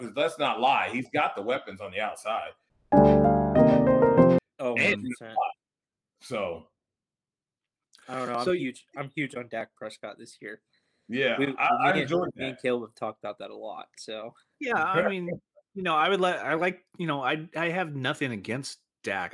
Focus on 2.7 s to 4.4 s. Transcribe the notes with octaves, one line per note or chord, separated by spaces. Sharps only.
D2 D3 G3 D4 G#5
F5
C3 D#3 A#3 D#5
D5
C5
A#4
C3 F3 C4 C5